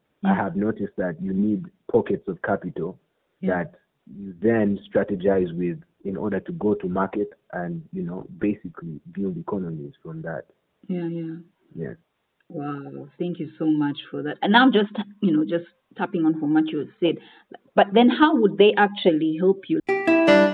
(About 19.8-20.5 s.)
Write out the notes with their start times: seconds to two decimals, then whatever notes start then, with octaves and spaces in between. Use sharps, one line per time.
19.89 G4
20.07 E4
20.27 G3 D4